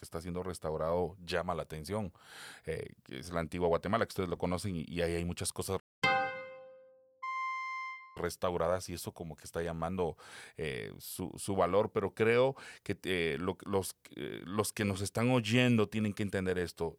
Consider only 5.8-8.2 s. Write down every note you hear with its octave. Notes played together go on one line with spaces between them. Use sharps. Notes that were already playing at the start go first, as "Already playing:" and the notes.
C5 G5 D#6 F#6
C6